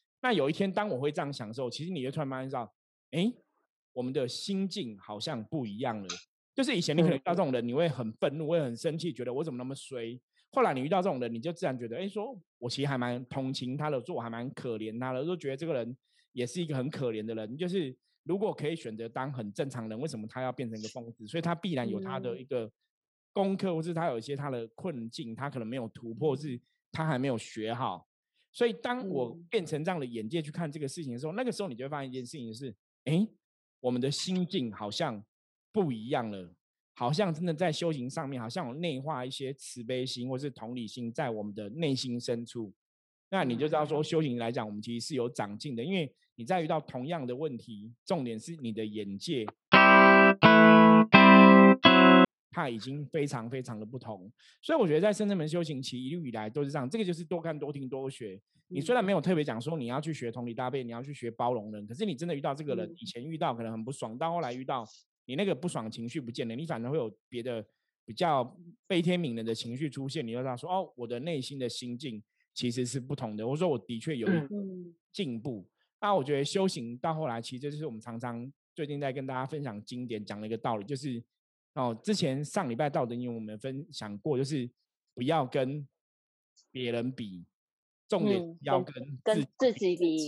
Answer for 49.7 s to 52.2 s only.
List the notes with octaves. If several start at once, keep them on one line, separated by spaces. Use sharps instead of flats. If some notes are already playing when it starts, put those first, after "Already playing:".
G3 C4 E4 G4
E3 A3 E4 B4
G3 C4 E4 G4 C5
F#3 C4 E4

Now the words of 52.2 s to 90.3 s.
它已经非常非常的不同。所以我觉得在深圳门修行期一路以来都是这样，这个就是多看多听多学。你虽然没有特别讲说你要去学同理搭配，你要去学包容人，可是你真的遇到这个人，以前遇到可能很不爽，到后来遇到你那个不爽情绪不见了，你反而会有别的比较悲天悯人的情绪出现，你就知道说，哦，我的内心的心境其实是不同的。我说我的确有进步。那我觉得修行到后来，其实这就是我们常常最近在跟大家分享经典讲的一个道理，就是哦，之前上礼拜道德经我们分享过，就是不要跟别人比，重点要跟跟自己比。